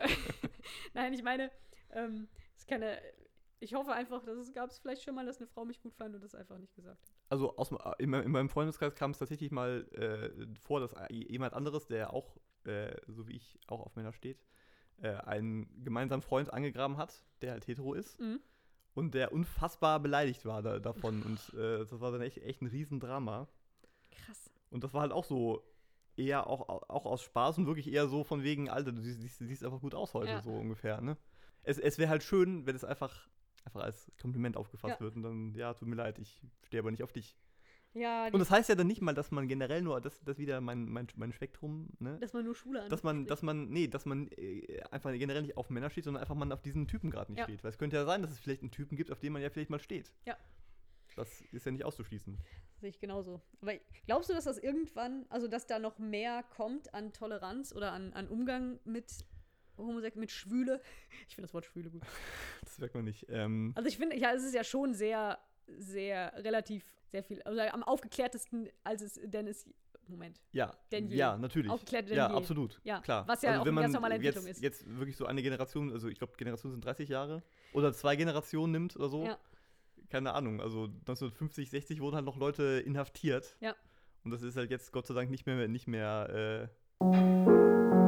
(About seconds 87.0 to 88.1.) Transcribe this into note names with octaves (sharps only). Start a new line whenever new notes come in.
F#3
A#3 F4 G#4
F#3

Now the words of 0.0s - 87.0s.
Nein, ich meine, ähm, es kann ja, ich hoffe einfach, dass es gab es vielleicht schon mal, dass eine Frau mich gut fand und das einfach nicht gesagt hat. Also aus, in, meinem- in meinem Freundeskreis kam es tatsächlich mal äh, vor, dass jemand anderes, der auch, äh, so wie ich, auch auf Männer steht, äh, einen gemeinsamen Freund angegraben hat, der halt hetero ist. Mhm. Und der unfassbar beleidigt war da, davon. Und äh, das war dann echt, echt ein Riesendrama. Krass. Und das war halt auch so eher auch, auch aus Spaß und wirklich eher so von wegen, Alter, du siehst, siehst, siehst einfach gut aus heute, Ja. so ungefähr, ne? Es, es wäre halt schön, wenn es einfach, einfach als Kompliment aufgefasst Ja. wird und dann, ja, tut mir leid, ich stehe aber nicht auf dich. Ja, Und das heißt ja dann nicht mal, dass man generell nur, das, das wieder mein, mein, mein Spektrum, ne? dass man nur Schule Dass man, dass man, nee, dass man äh, einfach generell nicht auf Männer steht, sondern einfach man auf diesen Typen gerade nicht Ja. steht. Weil es könnte ja sein, dass es vielleicht einen Typen gibt, auf den man ja vielleicht mal steht. Ja. Das ist ja nicht auszuschließen. Sehe ich genauso. Aber glaubst du, dass das irgendwann, also dass da noch mehr kommt an Toleranz oder an, an Umgang mit Homosex, mit Schwüle? Ich finde das Wort Schwüle gut. Das merkt man nicht. Ähm, Also ich finde, ja, es ist ja schon sehr, sehr relativ, sehr viel, also am aufgeklärtesten, als es denn ist. Moment. Ja, Denn je. ja, natürlich. Aufgeklärt denn ja, je. absolut. Ja, klar. was ja auch wenn eine ganz normale jetzt, Entwicklung ist. Jetzt wirklich so eine Generation, also ich glaube, Generationen sind 30 Jahre oder zwei Generationen nimmt oder so. Ja. Keine Ahnung. Also 1950, 60 wurden halt noch Leute inhaftiert. Ja. Und das ist halt jetzt Gott sei Dank nicht mehr, nicht mehr.